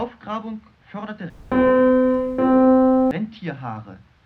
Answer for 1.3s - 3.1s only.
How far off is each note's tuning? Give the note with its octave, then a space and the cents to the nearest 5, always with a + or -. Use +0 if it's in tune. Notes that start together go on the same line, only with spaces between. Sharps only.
C4 -40
C4 -15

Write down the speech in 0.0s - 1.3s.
Aufgrabung förderte